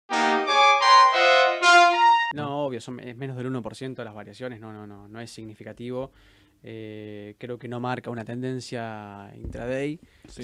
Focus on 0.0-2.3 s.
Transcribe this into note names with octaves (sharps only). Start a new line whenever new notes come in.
A#3 B3 D#4 G4
G#4 C#5 G#5 D6
B4 C#5 G5 A#5 C6
F4 C5 D#5 E5 F#5
F4
A#5